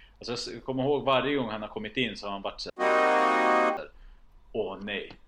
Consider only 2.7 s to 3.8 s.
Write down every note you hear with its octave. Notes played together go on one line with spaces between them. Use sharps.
G3 A#3 C4 D#4 F#4 D#5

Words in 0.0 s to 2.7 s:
Alltså jag kommer ihåg varje gång han har kommit in så har han varit så